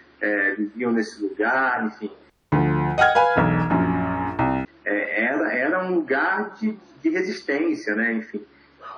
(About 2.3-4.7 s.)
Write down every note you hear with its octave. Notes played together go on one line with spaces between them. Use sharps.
D2 F3
D#5 F#5 G5 F6 G#6
B4 F5 G#5 B5
E1 B1
A#1 F#2
C2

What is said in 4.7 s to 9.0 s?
é, era, era um lugar de, de resistência, né? Enfim,